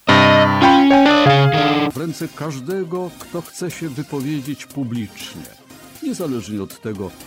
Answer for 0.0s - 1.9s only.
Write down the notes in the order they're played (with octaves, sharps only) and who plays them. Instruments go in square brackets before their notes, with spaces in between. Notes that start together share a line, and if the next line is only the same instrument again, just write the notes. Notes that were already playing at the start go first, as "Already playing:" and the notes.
[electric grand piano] G2 C3 [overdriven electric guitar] D#5
[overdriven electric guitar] C#4 [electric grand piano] F4 G5 B5
[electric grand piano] C#5 G5 G#5
[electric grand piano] D4 [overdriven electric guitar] C#5 D#5
[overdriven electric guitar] C#3 G#5 [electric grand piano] G#4 F5
[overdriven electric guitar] D#3 D4